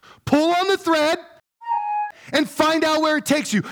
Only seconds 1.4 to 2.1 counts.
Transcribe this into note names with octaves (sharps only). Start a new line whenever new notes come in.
A#5
G#5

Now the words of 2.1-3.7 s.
and find out where it takes you.